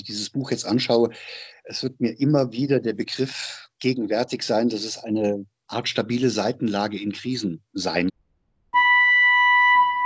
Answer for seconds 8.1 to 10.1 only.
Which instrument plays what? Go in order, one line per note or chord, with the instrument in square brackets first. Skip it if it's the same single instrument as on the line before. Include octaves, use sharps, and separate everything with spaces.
[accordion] B5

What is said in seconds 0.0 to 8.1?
dieses Buch jetzt anschaue, es wird mir immer wieder der Begriff gegenwärtig sein, dass es eine Art stabile Seitenlage in Krisen sein